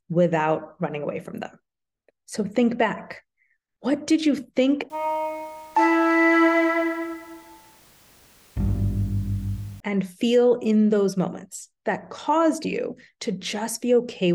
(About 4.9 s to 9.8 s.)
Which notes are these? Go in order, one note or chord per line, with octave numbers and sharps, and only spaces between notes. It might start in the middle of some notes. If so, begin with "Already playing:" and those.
D#4
E4 A5
G#1 G2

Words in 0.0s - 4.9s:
without running away from them. So think back. What did you think